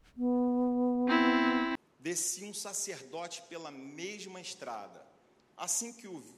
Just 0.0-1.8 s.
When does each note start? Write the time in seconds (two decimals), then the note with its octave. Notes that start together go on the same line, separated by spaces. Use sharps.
0.17 B3
1.07 C4 E4